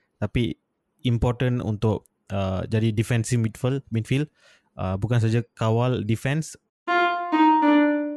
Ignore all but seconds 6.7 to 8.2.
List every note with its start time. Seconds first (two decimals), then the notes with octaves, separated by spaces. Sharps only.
6.88 F4
7.32 D#4
7.62 D4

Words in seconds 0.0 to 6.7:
tapi important untuk uh, jadi defensive midfield midfield uh, bukan saja kawal defense